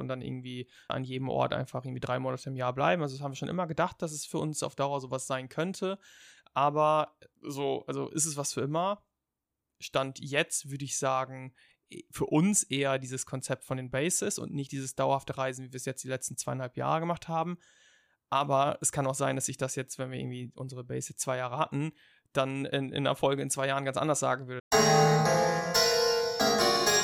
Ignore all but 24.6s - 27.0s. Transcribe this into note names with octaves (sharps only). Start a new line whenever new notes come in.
A#2 D#3 G#3 A3 F5 A#5
E3 F3
A#4 B4 E5 F5 A5 C6
C#2 A#3 E5
F4 F#4 D5
G#4 D#5 F5 D6 D#6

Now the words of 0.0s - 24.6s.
und dann irgendwie an jedem Ort einfach irgendwie drei Monate im Jahr bleiben. Also das haben wir schon immer gedacht, dass es für uns auf Dauer sowas sein könnte. Aber so, also ist es was für immer? Stand jetzt würde ich sagen, für uns eher dieses Konzept von den Bases und nicht dieses dauerhafte Reisen, wie wir es jetzt die letzten zweieinhalb Jahre gemacht haben. Aber es kann auch sein, dass sich das jetzt, wenn wir irgendwie unsere Base zwei Jahre hatten, dann in, in der Folge in zwei Jahren ganz anders sagen würde.